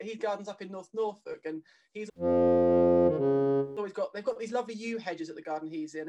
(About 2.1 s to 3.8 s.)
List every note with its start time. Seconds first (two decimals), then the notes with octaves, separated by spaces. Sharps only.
2.18 F2 F3
3.06 D#3
3.16 C#3